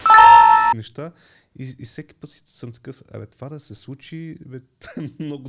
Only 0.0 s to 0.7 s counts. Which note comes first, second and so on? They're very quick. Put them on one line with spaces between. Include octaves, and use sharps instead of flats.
E6 A5 A6 A#5